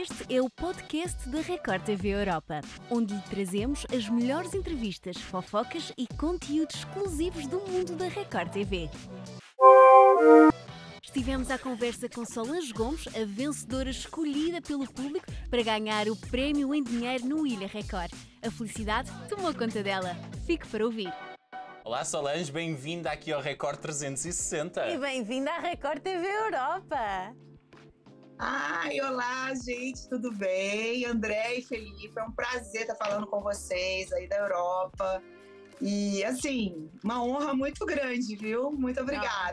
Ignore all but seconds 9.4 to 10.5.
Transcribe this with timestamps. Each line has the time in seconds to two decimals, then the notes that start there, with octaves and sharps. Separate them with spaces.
9.60 G4 C5 G5 C6
10.14 D#4 A#4 F5